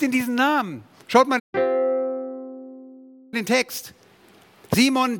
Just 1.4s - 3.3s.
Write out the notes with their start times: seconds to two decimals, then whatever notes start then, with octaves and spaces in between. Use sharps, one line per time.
1.54 C4 F4 G4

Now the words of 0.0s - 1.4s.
ihm diesen Namen. Schaut mal